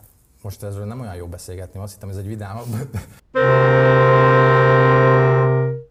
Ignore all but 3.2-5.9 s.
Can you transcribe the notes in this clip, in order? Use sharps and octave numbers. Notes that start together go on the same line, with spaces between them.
D2 C3 C4 A#4 C5